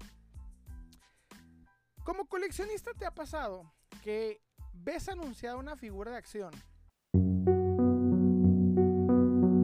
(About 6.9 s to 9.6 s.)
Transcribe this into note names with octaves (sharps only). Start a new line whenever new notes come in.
F#2
F#4
B3
F#3
F#2
F#4
B3
F#3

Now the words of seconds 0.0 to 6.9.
Como coleccionista te ha pasado que ves anunciada una figura de acción